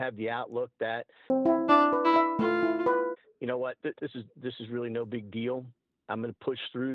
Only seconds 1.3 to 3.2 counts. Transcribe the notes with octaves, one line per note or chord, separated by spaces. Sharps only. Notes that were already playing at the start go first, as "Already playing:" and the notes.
Already playing: C4
E4
D4 E4
B4
E4
E5
A3 F4
E4
B4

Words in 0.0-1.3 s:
have the outlook that,